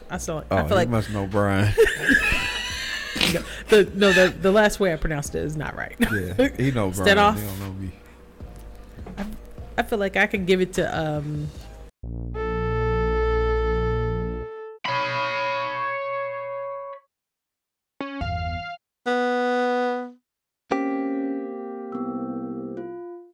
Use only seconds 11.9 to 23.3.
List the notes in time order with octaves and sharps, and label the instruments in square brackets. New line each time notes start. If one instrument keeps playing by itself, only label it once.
[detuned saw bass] A#1
[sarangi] A4
[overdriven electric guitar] C#5 B5
[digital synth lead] C#4
[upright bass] G1 E2 [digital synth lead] F5
[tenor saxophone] B3
[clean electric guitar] A#3 C4 G4 [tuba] C#4 [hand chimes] B6
[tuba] C2 [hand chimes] B3 E6
[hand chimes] F4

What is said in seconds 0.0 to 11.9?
I saw. Oh, I feel you like must know Brian. the no the the last way I pronounced it is not right. yeah, he know Brian. Stanoff. He don't know me. I feel like I can give it to um,